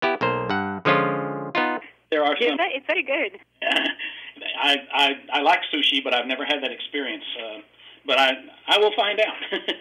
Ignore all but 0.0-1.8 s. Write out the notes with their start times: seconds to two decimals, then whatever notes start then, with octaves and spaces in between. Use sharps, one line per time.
0.02 B3 E4 G4
0.21 B1 A#3 C5
0.50 G2 F#5
0.85 D3 F3 G#3 C#4 F4
1.55 B3 D#4 F4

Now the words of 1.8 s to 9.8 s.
there are some. It's very good. I, I I like sushi, but I've never had that experience. Uh, but I I will find out.